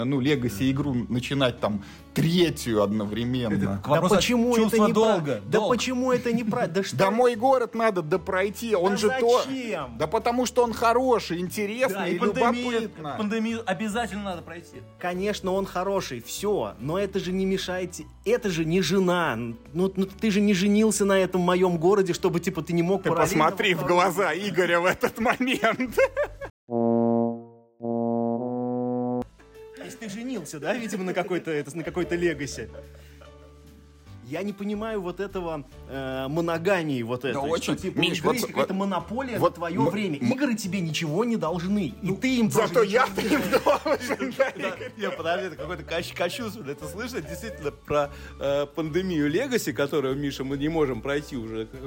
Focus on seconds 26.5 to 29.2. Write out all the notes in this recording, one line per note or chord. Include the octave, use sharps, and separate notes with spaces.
A#2
A#2
B2